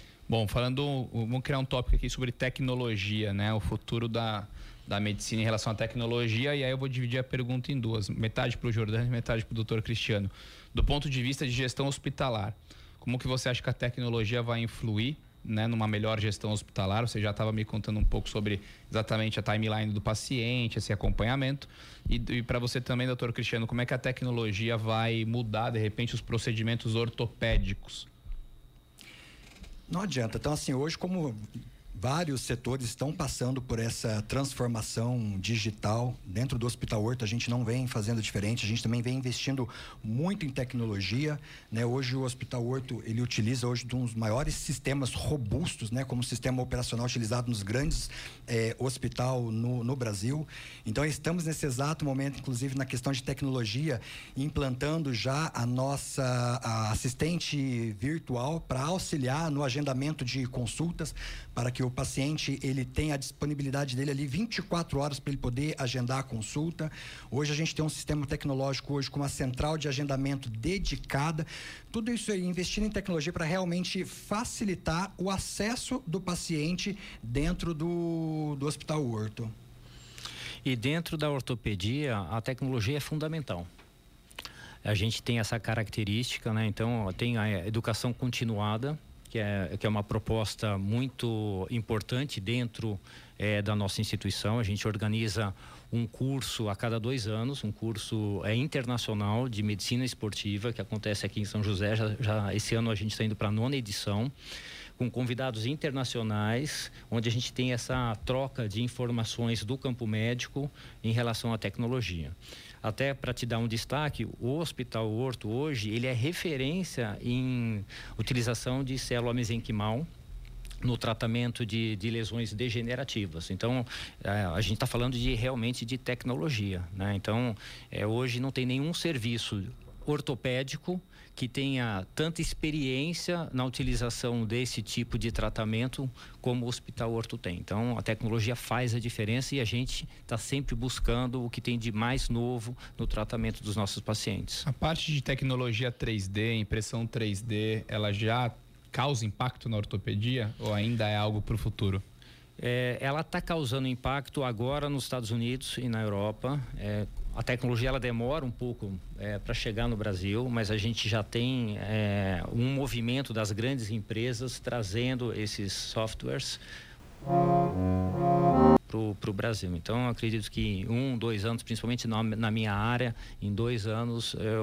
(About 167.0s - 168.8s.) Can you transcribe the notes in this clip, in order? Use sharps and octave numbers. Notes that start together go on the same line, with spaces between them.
C#3 F3
F#2
C#3 F3
D#2 C4